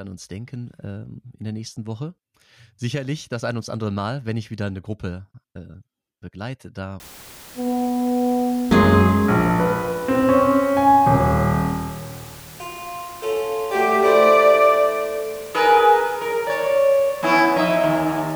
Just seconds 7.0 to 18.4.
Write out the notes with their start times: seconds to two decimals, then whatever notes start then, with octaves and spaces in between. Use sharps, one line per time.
7.57 B3
8.71 F#2 F#3 G#3 G#4 C6
9.28 A#1
9.60 B4
10.08 C4
10.29 C#4
10.77 G#5
11.06 D#1
12.60 F4
13.22 C#4 F4 A4
13.71 A3 F#4 G4 D5
14.03 A3 E4 C5 D5
15.54 G#4 A#4 B4
16.21 A#4
16.47 C#5 D5
17.23 B3 C#4 E4
17.56 F2 D#4 E5
17.84 D#2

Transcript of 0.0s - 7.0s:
an uns denken ähm, in der nächsten Woche. Sicherlich das ein oder andere Mal, wenn ich wieder eine Gruppe äh, begleite da